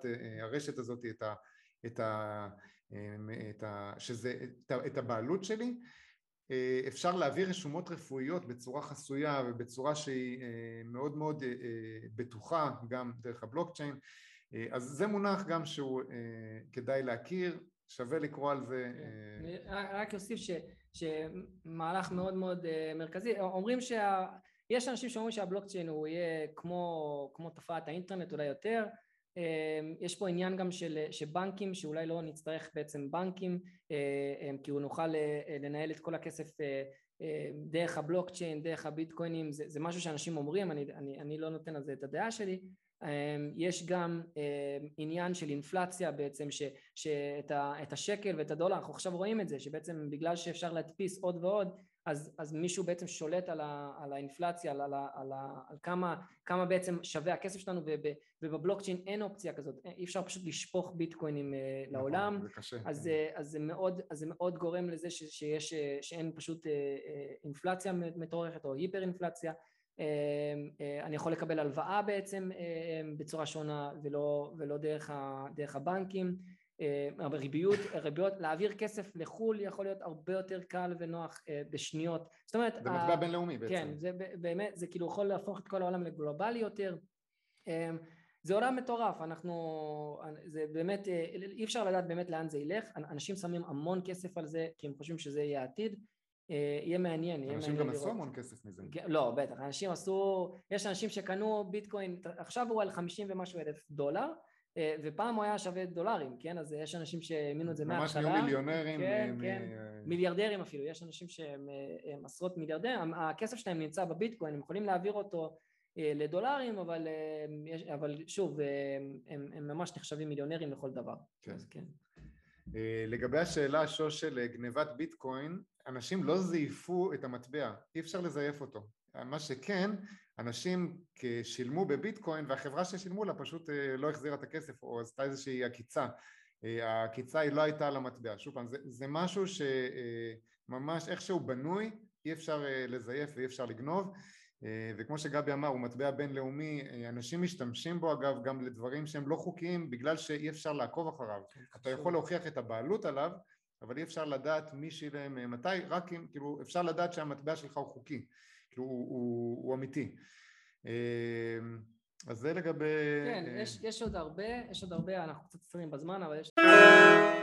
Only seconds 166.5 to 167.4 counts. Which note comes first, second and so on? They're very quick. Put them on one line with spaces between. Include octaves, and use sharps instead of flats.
E4 F#3 E3 G#3